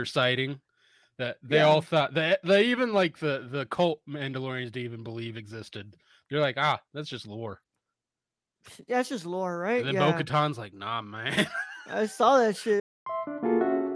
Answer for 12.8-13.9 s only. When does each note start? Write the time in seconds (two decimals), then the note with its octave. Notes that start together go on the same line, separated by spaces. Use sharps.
13.06 E5 C6
13.27 D4
13.43 A#3 F4 F#4 G#4 A4
13.61 C#4 F#4 E5